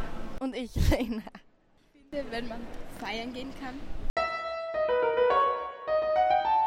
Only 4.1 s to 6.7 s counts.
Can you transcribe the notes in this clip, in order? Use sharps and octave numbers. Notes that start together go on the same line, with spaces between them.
E5
D#5
B4
A#4
B4
C#5
D#5
D#5
F#5
G5
A5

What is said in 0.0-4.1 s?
und ich, Reina. Wenn man feiern gehen kann,